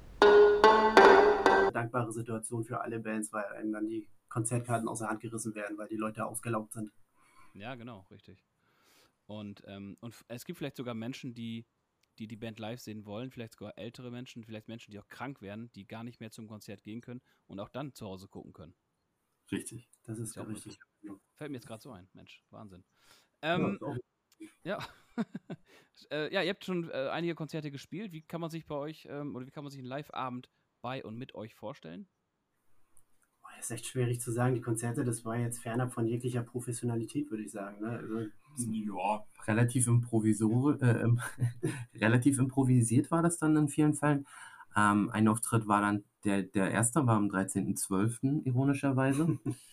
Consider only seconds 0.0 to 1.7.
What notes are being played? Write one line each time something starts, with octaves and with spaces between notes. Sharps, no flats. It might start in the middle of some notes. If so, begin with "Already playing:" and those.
G#3
A3
G3
G#3
G3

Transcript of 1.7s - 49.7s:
dankbare Situation für alle Bands, weil einem dann die Konzertkarten aus der Hand gerissen werden, weil die Leute ausgelaugt sind. Ja, genau, richtig. Und, ähm, und es gibt vielleicht sogar Menschen, die, die die Band live sehen wollen, vielleicht sogar ältere Menschen, vielleicht Menschen, die auch krank werden, die gar nicht mehr zum Konzert gehen können und auch dann zu Hause gucken können. Richtig. Das ist Ja, ja richtig. Fällt mir jetzt gerade so ein, Mensch, Wahnsinn. Ja, Ähm, auch- ja. äh, ja, ihr habt schon äh, einige Konzerte gespielt. Wie kann man sich bei euch ähm, oder wie kann man sich einen Live-Abend bei und mit euch vorstellen? Boah, ist echt schwierig zu sagen. Die Konzerte, das war jetzt fernab von jeglicher Professionalität, würde ich sagen. Ne? Also, Ja, relativ improvisor, äh, relativ improvisiert war das dann in vielen Fällen. Ähm, ein Auftritt war dann, der, der erste war am 13.12. ironischerweise.